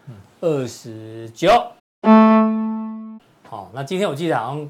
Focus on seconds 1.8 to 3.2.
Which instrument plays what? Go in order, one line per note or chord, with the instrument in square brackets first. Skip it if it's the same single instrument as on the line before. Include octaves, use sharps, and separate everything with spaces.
[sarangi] A3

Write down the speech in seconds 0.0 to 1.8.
二十九。